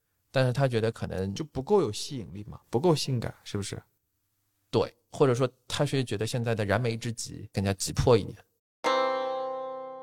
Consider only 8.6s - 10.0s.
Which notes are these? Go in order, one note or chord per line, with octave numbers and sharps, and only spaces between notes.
C3 E3 C4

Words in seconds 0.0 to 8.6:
但是他觉得可能就不够有吸引力嘛，不够性感，是不是？对，或者说他是觉得现在的燃眉之急更加急迫一点，